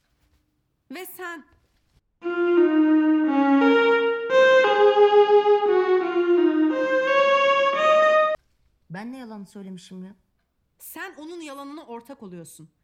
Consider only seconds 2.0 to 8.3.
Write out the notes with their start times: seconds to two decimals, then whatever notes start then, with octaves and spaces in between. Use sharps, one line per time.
2.24 F4
2.57 D#4
3.27 C#4
3.62 A#4
4.31 C5
4.65 G#4
5.68 F#4
6.03 F4
6.38 D#4
6.73 C5
7.07 C#5
7.76 D#5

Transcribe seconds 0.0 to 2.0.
Ve sen,